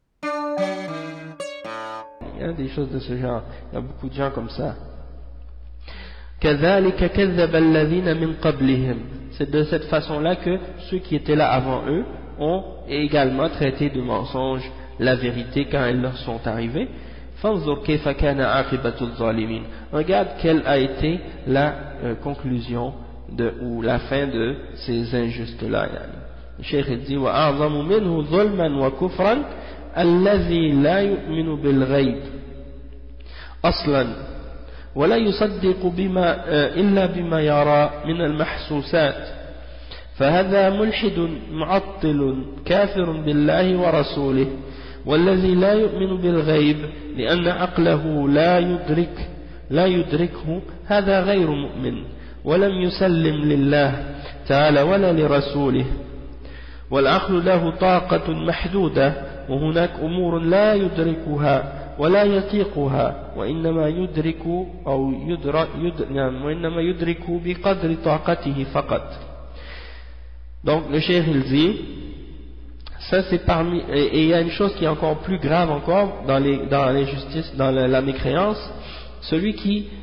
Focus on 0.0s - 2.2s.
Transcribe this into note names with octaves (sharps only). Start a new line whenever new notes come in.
D4
F#3
D#3
C#5
A2